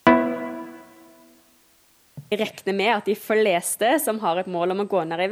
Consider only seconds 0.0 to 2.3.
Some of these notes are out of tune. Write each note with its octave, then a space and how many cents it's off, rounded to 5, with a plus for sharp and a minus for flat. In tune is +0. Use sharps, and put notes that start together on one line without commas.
B3 +0 E4 +0 C#5 -45